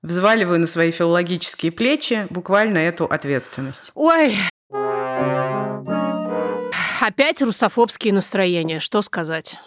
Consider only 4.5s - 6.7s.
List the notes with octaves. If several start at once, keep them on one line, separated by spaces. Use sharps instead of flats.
C3 G#4
C#3 C4 F#4 D5
G#3
F#3 A3 C#4 D4 D#5 A#5
G#2 A#4 B4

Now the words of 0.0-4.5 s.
Взваливаю на свои филологические плечи буквально эту ответственность. Ой,